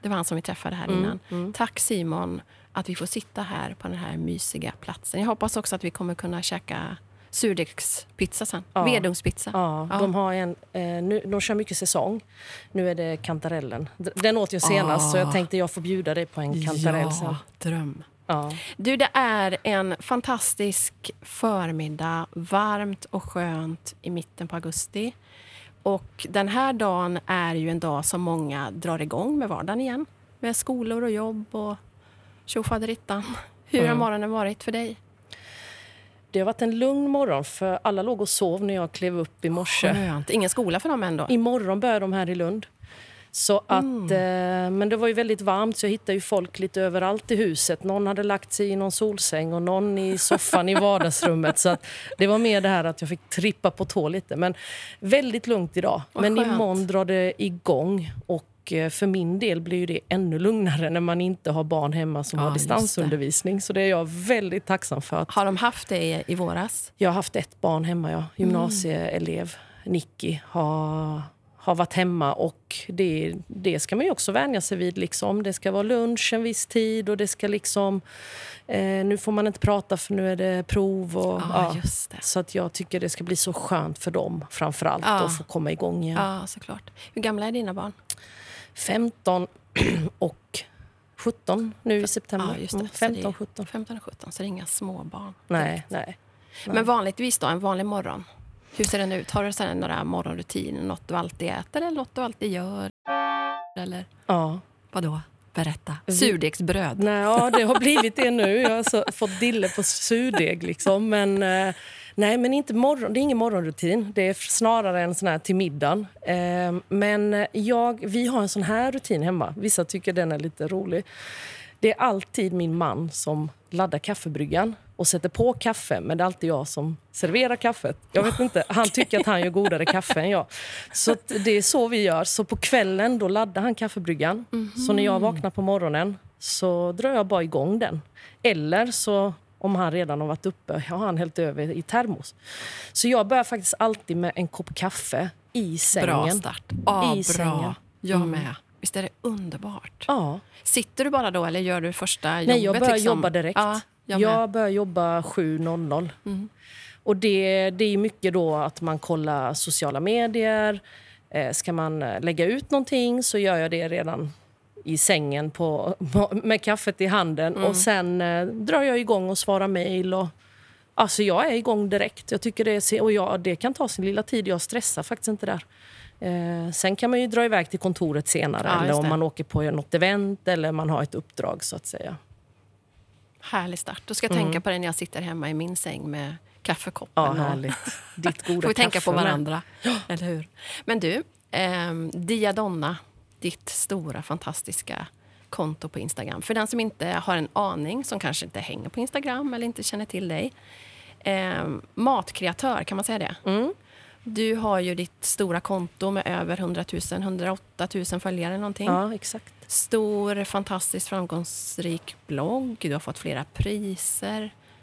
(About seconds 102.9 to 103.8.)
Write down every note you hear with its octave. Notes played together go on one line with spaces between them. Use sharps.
C#4 G4 F5 A5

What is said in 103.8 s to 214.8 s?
Eller Ja. vadå? Berätta. Surdegsbröd. Nej, ja, det har blivit det nu. Jag har så, fått dille på surdeg. Liksom. Men, eh, nej, men inte morgon, det är ingen morgonrutin. Det är snarare en sån här till middagen. Eh, men jag, vi har en sån här rutin hemma. Vissa tycker den är lite rolig. Det är alltid min man som laddar kaffebryggan och sätter på kaffe, men det är alltid jag som serverar kaffet. Jag vet inte, Han tycker att han gör godare kaffe än jag. Så det är så vi gör. Så på kvällen då laddar han kaffebryggan. Så när jag vaknar på morgonen så drar jag bara igång den. Eller så, om han redan har varit uppe, har han hällt över i termos. Så jag börjar faktiskt alltid med en kopp kaffe i sängen. Bra start. Ja, I bra. sängen. Jag med. Visst är det underbart? Ja. Sitter du bara då eller gör du första jobbet? Nej, jag börjar liksom? jobba direkt. Ja, jag jag, börjar jobba 7.00. Mm. Och det, det är mycket då att man kollar sociala medier. Eh, ska man eh, lägga ut någonting så gör jag det redan i sängen på, med kaffet i handen. Mm. Och sen eh, drar jag igång och svarar mejl. Alltså jag är igång direkt. Jag tycker det, är, och jag, det kan ta sin lilla tid. Jag stressar faktiskt inte där. Eh, sen kan man ju dra iväg till kontoret senare Ja, eller om man åker på något event eller man har ett uppdrag så att säga. Härlig start. Då ska jag tänka på det när jag sitter hemma i min säng med kaffekoppen. Ja, härligt. Ditt goda Får vi tänka på med. varandra. Eller hur? Men du, ehm, Diadonna, ditt stora fantastiska konto på Instagram. För den som inte har en aning, som kanske inte hänger på Instagram eller inte känner till dig. Ehm, matkreatör, kan man säga det? Mm. Du har ju ditt stora konto med över 100 000, 108 000 följare någonting. Ja, exakt. Stor, fantastiskt framgångsrik blogg. Du har fått flera priser.